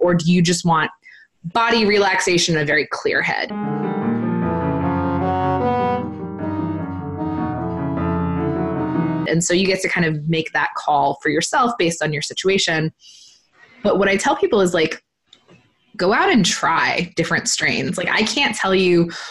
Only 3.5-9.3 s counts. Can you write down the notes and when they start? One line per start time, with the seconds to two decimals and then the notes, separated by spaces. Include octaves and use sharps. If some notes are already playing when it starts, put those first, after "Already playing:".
Already playing: G#3
3.62 D3 D#3
3.83 G3
4.02 A#2
4.22 F3
4.42 F2 E3
4.61 C#3
4.81 F#2 F3
5.01 C#3
5.20 F#2 F#3
5.40 C#3
5.60 A#2 B3
5.79 G3
5.99 D#3
6.19 G3
6.39 G2 D#4
6.59 E3
6.78 F#2
6.98 D3
7.17 E2 D#4
7.37 B2
7.57 F2 E4
7.77 C#3
7.97 F2
8.17 C#3
8.36 D3 E4
8.56 F#3
8.75 C3 D#4
8.95 E3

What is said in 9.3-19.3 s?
And so you get to kind of make that call for yourself based on your situation. But what I tell people is like, go out and try different strains. Like, I can't tell you